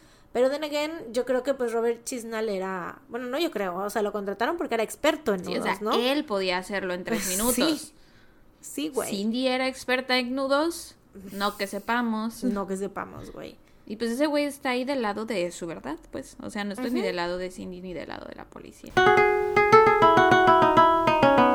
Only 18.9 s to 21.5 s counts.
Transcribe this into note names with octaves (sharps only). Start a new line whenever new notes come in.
F#4
G#4
G#4
G#4
A4
G#4
E4
F#4
F#4
E4
D#4
E4
D#4
C#4
B3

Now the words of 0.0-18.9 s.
pero de again, yo creo que pues Robert Chisnall era, bueno, no yo creo, o sea, lo contrataron porque era experto en nudos, o sea, ¿no? Él podía hacerlo en tres minutos. Sí, güey. Cindy era experta en nudos, no que sepamos. No que sepamos, güey. Y pues ese güey está ahí del lado de su verdad, pues. O sea, no estoy ni del lado de Cindy ni del lado de la policía.